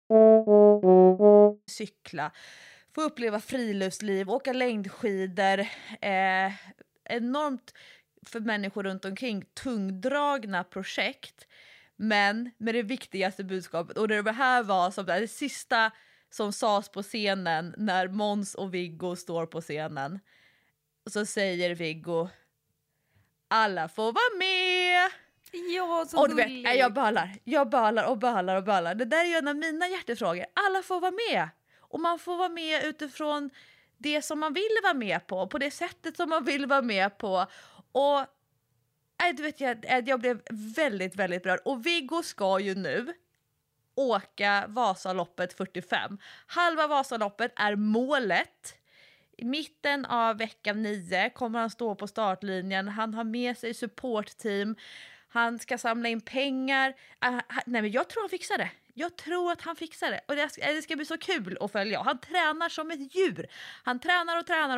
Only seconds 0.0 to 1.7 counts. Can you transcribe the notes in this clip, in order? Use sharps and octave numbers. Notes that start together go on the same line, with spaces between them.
A3
G#3
F#3
G#3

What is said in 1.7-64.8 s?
cykla, få uppleva friluftsliv, åka längdskidor. Eh, enormt för människor runt omkring tungdragna projekt. Men med det viktigaste budskapet och det här var som det sista som sades på scenen när Måns och Viggo står på scenen så säger Viggo alla får vara med. Ja, så och vet, jag bölar, jag bölar och bölar och bölar. Det där är ju en av mina hjärtefrågor. Alla får vara med. Och man får vara med utifrån det som man vill vara med på, på det sättet som man vill vara med på. Och äh, du vet, jag, jag blev väldigt, väldigt berörd. Och Viggo ska ju nu åka Vasaloppet 45. Halva Vasaloppet är målet. I mitten av vecka 9 kommer han stå på startlinjen. Han har med sig supportteam. Han ska samla in pengar. Uh, nej men jag tror han fixar det. Jag tror att han fixar det. Och det ska, det ska bli så kul att följa. Han tränar som ett djur. Han tränar och tränar